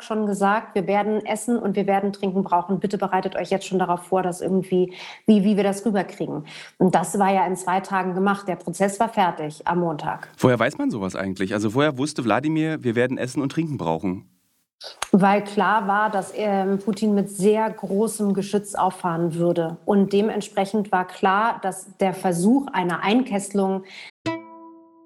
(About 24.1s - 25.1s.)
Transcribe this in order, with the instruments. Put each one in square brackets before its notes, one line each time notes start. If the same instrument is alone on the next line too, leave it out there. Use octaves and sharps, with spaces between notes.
[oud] E4